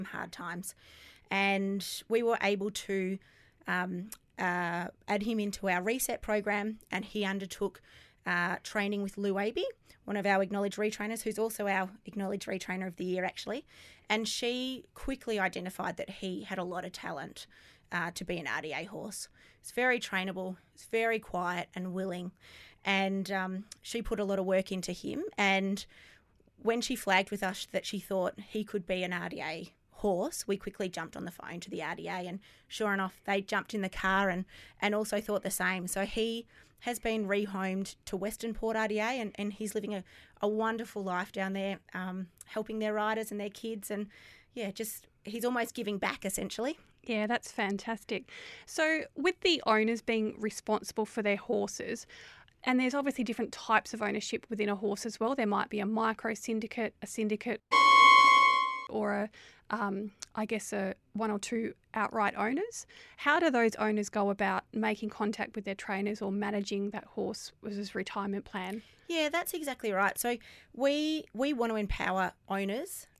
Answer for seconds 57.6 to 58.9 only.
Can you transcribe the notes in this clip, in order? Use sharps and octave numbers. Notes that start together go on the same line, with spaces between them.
C6 C#6